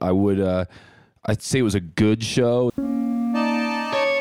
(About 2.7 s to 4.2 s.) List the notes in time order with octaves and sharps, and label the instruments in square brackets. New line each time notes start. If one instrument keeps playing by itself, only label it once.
[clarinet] A#3 [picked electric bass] C#4
[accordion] D#4 D5 A5
[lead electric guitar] C#5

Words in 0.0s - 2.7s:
I would. I'd say it was a good show.